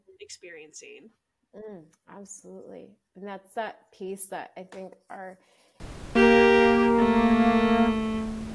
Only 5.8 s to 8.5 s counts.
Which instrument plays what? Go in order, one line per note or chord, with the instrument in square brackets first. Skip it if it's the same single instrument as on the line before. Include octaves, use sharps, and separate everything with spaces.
[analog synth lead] A#3 [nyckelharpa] G4 A#4
[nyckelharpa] A3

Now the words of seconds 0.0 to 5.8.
experiencing mm, absolutely and that's that piece that i think are